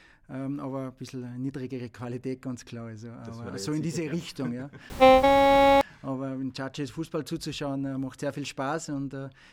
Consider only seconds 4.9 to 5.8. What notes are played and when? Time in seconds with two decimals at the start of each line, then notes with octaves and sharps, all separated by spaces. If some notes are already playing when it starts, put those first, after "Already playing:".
5.01 C4
5.24 C#4